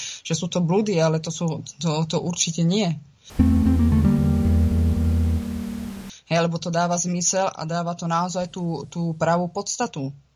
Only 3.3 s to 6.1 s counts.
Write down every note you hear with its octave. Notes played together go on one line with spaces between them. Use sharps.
E2 A3 C4
E2 C4
A#3
D3 A3
G3 A#3
E2
E2
E2
E2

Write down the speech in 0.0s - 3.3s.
že sú to blúdy, ale to, sú, to, to určite nie.